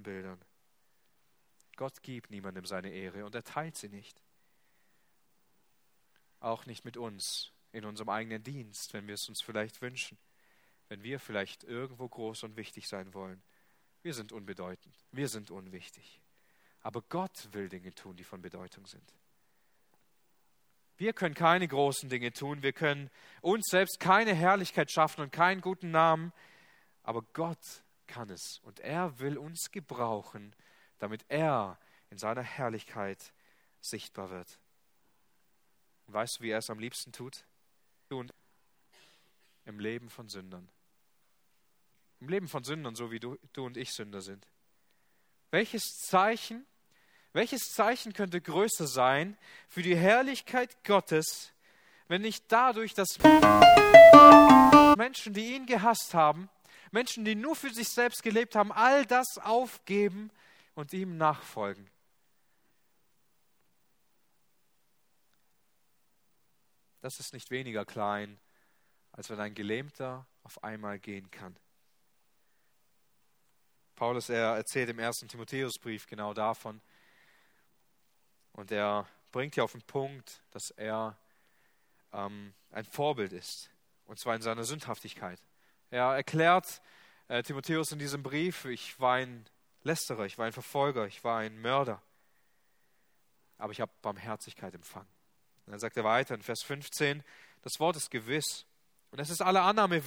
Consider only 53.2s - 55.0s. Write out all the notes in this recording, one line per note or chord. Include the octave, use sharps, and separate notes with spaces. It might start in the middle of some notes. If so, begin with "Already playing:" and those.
D#4
G#2
F5
G#4
E5
D4
A5
C4
D4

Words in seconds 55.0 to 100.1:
Menschen, die ihn gehasst haben, Menschen, die nur für sich selbst gelebt haben, all das aufgeben und ihm nachfolgen. Das ist nicht weniger klein, als wenn ein Gelähmter auf einmal gehen kann. Paulus, er erzählt im ersten Timotheusbrief genau davon. Und er bringt hier auf den Punkt, dass er ähm, ein Vorbild ist. Und zwar in seiner Sündhaftigkeit. Er erklärt äh, Timotheus in diesem Brief, ich war ein Lästerer, ich war ein Verfolger, ich war ein Mörder. Aber ich habe Barmherzigkeit empfangen. Und dann sagt er weiter in Vers 15, das Wort ist gewiss. Und es ist alle Annahme